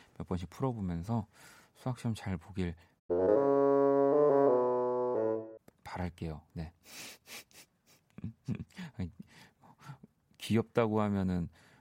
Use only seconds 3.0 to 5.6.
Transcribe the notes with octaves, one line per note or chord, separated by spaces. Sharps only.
F2
F#2
G#2
C#3
D3
C#3
B2
A2